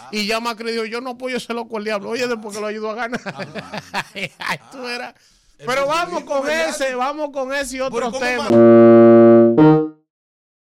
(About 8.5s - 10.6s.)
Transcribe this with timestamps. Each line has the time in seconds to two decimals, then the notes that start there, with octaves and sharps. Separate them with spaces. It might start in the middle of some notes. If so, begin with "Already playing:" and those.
Already playing: A#2
9.57 D#3